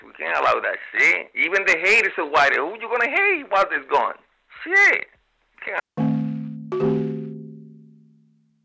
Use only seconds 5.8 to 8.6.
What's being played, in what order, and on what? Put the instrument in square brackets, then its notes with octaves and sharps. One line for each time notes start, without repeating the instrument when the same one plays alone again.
[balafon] D#3 A3 C4
F#4
D#3 A3 C4 G4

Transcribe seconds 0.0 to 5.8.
We can't allow that shit. Even the haters are Wilder, who you gonna hate while this gone? Shit. Can't